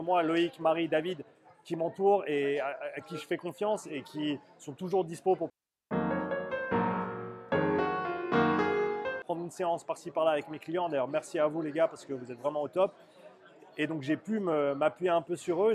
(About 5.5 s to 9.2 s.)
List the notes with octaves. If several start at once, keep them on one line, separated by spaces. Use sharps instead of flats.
F2 D#3 F#3 A#3 D#5
C#5
C#5
C5
A#1 G#2 F#3 A#3 A#4
F2 D#3 G#3 C#5
F#4
F4
F#2 D#3 A#3 F#4
G#4
C5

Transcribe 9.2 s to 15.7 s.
prendre une séance par-ci par-là avec mes clients. D'ailleurs, merci à vous les gars parce que vous êtes vraiment au top. Et donc, j'ai pu m'appuyer un peu sur eux.